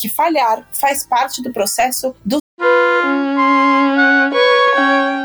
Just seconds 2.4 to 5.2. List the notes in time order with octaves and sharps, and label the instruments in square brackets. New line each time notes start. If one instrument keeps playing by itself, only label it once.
[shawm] F4 [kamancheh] B4
[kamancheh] C#4
[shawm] C6
F#5
[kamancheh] B4 C#6 [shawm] C#5
[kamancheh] C#4 G5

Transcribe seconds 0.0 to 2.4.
que falhar faz parte do processo do